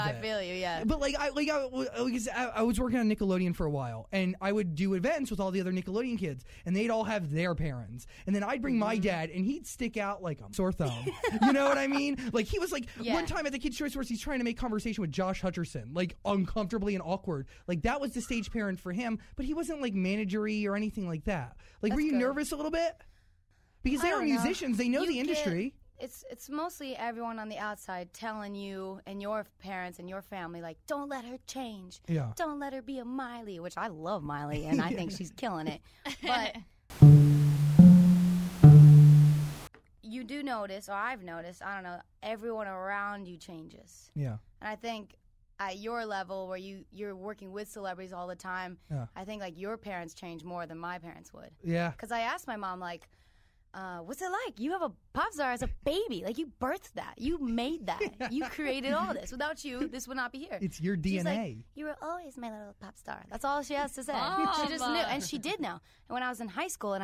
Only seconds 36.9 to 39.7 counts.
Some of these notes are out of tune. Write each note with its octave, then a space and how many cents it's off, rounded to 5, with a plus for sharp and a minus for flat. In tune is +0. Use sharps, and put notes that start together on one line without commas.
D3 -5
F3 +35
D3 +10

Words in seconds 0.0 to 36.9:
I feel you, yeah. But like I like I, was- I I was working on Nickelodeon for a while, and I would do events with all the other Nickelodeon kids, and they'd all have their parents, and then I'd bring Mm-hmm. my dad, and he'd stick out like a sore thumb. you know what I mean? Like he was like Yeah. one time at the Kids Choice Awards, he's trying to make conversation with Josh Hutcherson, like uncomfortably and awkward. Like that was the stage parent for him, but he wasn't like managery or anything like that. Like were you good. nervous a little bit? Because they are don't know. musicians, they know You the industry. get- it's it's mostly everyone on the outside telling you and your parents and your family like, don't let her change. Yeah. Don't let her be a Miley, which I love Miley and I think she's killing it. But